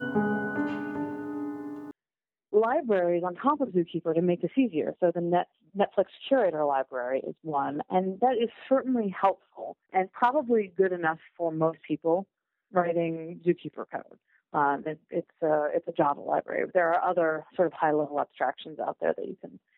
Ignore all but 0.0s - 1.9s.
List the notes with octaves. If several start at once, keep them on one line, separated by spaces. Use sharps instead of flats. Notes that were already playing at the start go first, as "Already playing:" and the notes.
Already playing: C#3 B3 F#6
G#3
D4
D4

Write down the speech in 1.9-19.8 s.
libraries on top of Zookeeper to make this easier. So the Net, Netflix Curator library is one, and that is certainly helpful and probably good enough for most people writing Zookeeper code. Um, it, it's a it's a Java library. There are other sort of high level abstractions out there that you can